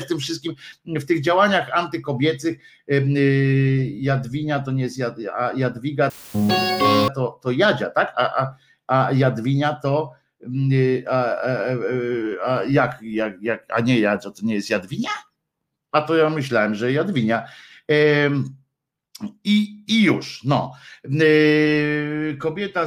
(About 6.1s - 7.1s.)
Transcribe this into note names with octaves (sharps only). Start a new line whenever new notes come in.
G#2
F#4 C#5
G#2 C#3 C5 C#6